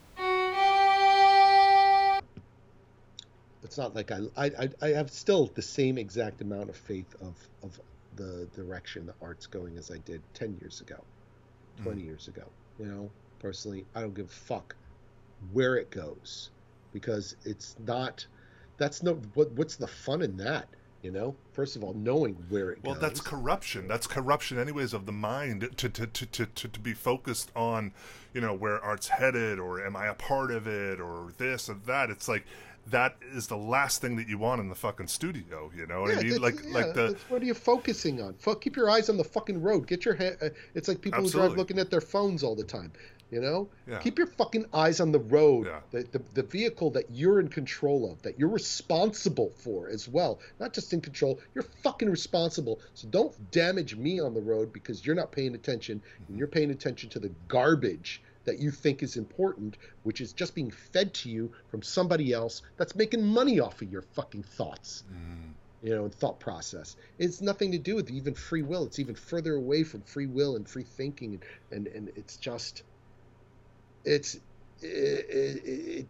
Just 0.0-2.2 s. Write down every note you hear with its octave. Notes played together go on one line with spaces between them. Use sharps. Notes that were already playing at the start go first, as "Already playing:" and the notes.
F#4
G4